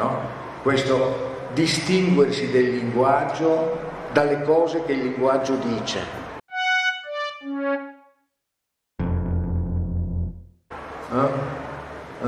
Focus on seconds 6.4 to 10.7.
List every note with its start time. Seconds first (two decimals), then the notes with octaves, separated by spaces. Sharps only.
6.51 F#5
7.05 D5
7.43 C#4
8.99 E1 F2